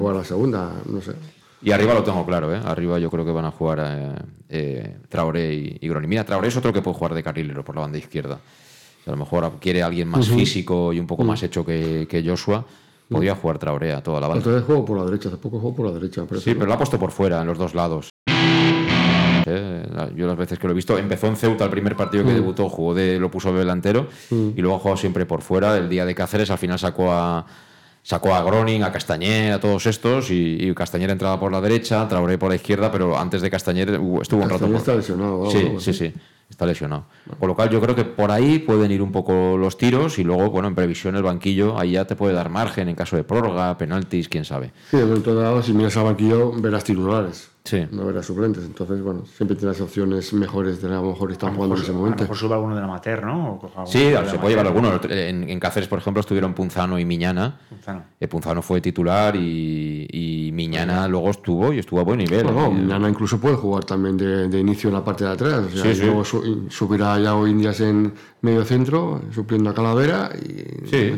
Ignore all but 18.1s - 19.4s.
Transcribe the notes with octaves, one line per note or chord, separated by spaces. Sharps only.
C3 E3
F2 B2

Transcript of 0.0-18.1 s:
juega la segunda, no sé. Y arriba lo tengo claro, ¿eh? Arriba yo creo que van a jugar eh, eh, Traoré y, y Groni. Mira, Traoré es otro que puede jugar de carrilero por la banda izquierda. A lo mejor quiere alguien más físico y un poco Ujú. más hecho que, que Joshua. Podría jugar Traoré a toda la banda. Vez juego por la derecha, hace poco juego por la derecha. parece, Sí, pero lo ha puesto por fuera, en los dos lados.